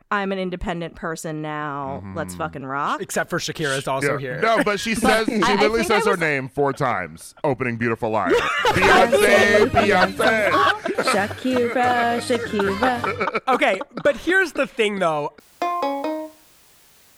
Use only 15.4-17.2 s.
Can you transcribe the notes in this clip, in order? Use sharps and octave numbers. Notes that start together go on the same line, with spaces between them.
F4
C#4
D#4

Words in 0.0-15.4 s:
I'm an independent person now. Mm-hmm. Let's fucking rock. Except for Shakira's also Yeah. here. No, but she says she I- I literally I says her name four times, opening "Beautiful Liar." Beyonce, Beyonce. Shakira, Shakira. Okay, but here's the thing though.